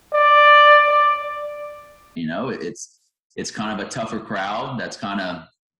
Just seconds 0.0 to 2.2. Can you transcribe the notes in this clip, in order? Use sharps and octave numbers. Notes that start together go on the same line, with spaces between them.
D5
D5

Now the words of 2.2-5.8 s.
You know, it's it's kind of a tougher crowd that's kind of